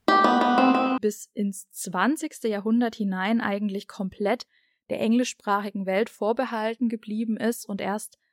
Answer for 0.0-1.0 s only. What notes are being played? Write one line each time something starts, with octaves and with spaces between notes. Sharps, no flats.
G4
B3
B3
C4
C4